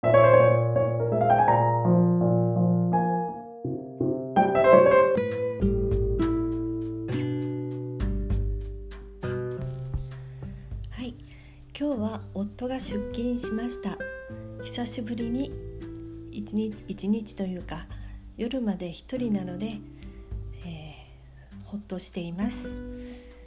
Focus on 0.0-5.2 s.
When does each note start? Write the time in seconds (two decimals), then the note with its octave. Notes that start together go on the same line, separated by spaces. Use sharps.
0.03 A#2 E5
0.14 C#5
0.24 C5
0.33 C#5
0.40 A#2
0.76 A#2 C#5
1.00 A#4
1.12 G#3 E5
1.21 F5
1.30 G5
1.39 G#5
1.47 A#2 A#5
1.85 F3
2.21 A#2
2.56 F3
2.92 A#3 G#5
3.28 A#3
3.64 C3
4.01 C3
4.36 G3 G5
4.55 E5
4.64 C5
4.73 G3 C#5
4.86 C#5
4.91 C5